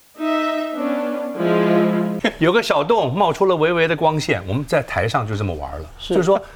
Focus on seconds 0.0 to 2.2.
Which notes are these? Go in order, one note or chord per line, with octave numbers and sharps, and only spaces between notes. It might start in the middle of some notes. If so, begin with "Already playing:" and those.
D#4 E5
B3 C#4 D4
F3 G#3 E4 F4